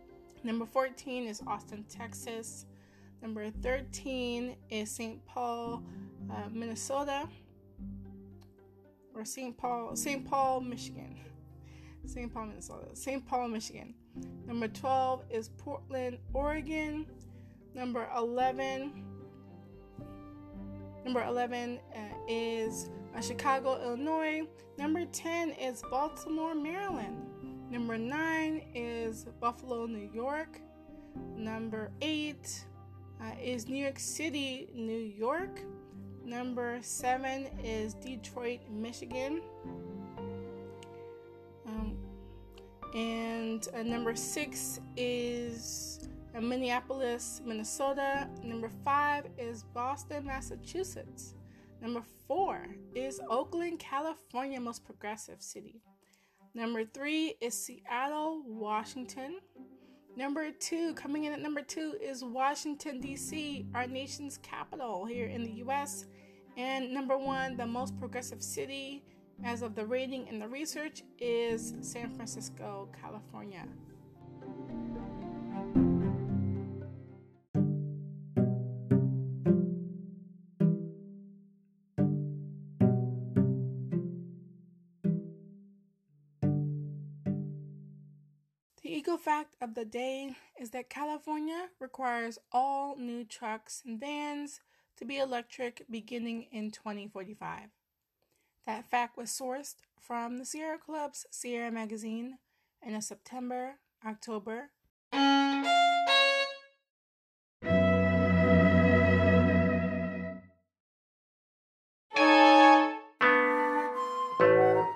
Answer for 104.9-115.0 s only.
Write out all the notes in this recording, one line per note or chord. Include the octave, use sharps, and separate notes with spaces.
C#4
F5
C#5
F#2 B3 E5
D#4 A4 C#5 G#5
A3 B3 D4
C6
A1 A3
F#5
A#5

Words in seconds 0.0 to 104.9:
Number 14 is Austin, Texas. Number 13 is St. Paul, uh, Minnesota. Or St. Paul, St. Paul, Michigan. St. Paul, Minnesota. St. Paul, Michigan. Number 12 is Portland, Oregon. Number 11 Number 11 uh, is uh, Chicago, Illinois. Number 10 is Baltimore, Maryland. Number 9 is Buffalo, New York. Number 8 uh, is New York City, New York. Number 7 is Detroit, Michigan. Um, and uh, number 6 is Minneapolis, Minnesota. Number five is Boston, Massachusetts. Number four is Oakland, California, most progressive city. Number three is Seattle, Washington. Number two, coming in at number two, is Washington, D.C., our nation's capital here in the U.S. And number one, the most progressive city as of the rating and the research, is San Francisco, California. Fact of the day is that California requires all new trucks and vans to be electric beginning in 2045. That fact was sourced from the Sierra Club's Sierra magazine in a September October